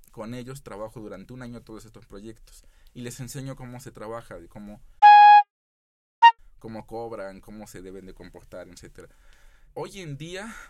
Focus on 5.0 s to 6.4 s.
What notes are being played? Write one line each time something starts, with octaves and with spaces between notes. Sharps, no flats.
G#5
A#5